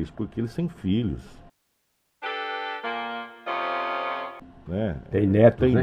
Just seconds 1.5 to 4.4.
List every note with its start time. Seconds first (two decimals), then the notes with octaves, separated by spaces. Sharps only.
2.23 D4 G4 A4 B4
2.83 A#2 A#3
3.45 F2 C3 C#4 F4 D#5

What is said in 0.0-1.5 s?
isso, porque eles têm filhos,